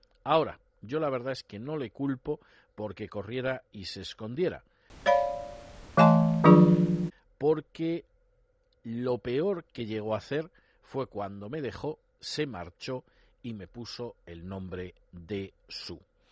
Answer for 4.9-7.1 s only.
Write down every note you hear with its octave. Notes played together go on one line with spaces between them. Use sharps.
C#5 D5 F5 B5
E3 A3 D#5 G#5 A5 C6
D#3 F3 F#3 D4 F4 G#4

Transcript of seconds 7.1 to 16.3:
porque lo peor que llegó a hacer fue cuando me dejó, se marchó y me puso el nombre de Su.